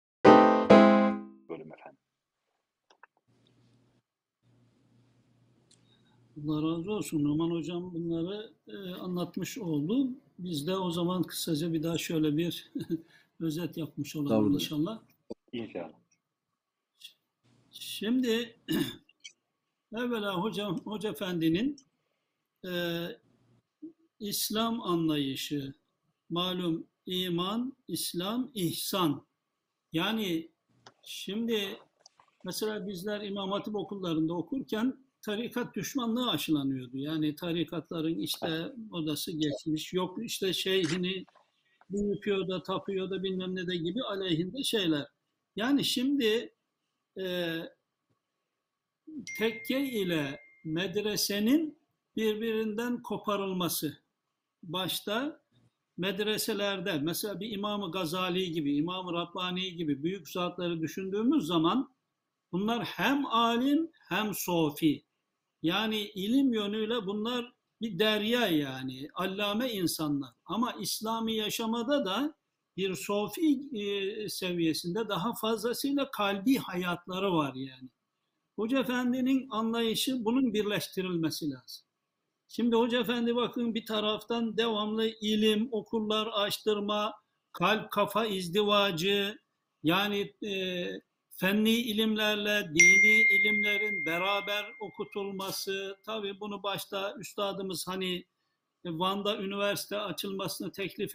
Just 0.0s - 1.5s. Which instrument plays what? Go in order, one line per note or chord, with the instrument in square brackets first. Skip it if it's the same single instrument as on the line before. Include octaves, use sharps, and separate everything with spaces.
[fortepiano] A3 C4 D#4 G4 B4
G#3 C4 E4 G#4